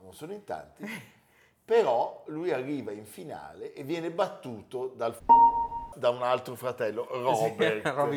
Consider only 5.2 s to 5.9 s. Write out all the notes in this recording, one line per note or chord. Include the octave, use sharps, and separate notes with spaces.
A#5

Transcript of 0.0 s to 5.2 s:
non sono in tanti, però lui arriva in finale e viene battuto dal-